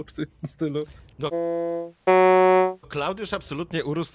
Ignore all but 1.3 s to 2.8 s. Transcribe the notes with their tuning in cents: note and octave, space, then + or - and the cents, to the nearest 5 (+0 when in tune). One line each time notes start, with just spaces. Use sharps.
E3 +45
F#3 +0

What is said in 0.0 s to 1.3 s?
czy coś w tym stylu. No